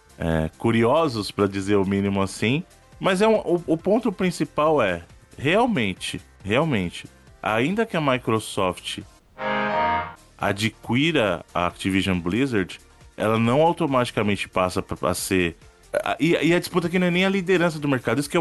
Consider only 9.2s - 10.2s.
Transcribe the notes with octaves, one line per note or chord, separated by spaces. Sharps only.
C3 D#3 G#3 C4
F2 D#3 A#3 D#5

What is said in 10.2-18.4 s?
adquira a Activision Blizzard, ela não automaticamente passa a ser e, e, a disputa aqui não é nem a liderança do mercado, isso que é